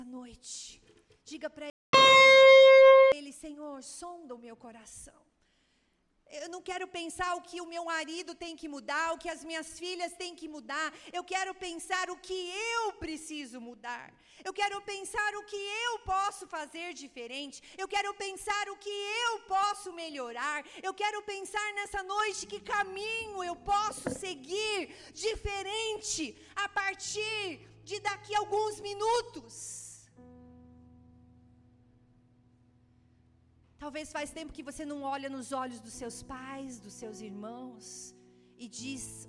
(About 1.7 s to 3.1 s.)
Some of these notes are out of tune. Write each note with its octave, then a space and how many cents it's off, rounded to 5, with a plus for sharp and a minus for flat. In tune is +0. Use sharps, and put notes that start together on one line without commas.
C5 +35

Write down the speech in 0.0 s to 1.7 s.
noite. Diga para